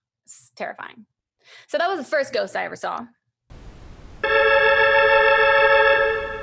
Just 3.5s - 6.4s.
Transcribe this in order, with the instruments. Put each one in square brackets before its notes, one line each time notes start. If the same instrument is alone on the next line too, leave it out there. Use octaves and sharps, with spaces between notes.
[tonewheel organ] A4 C#5 A5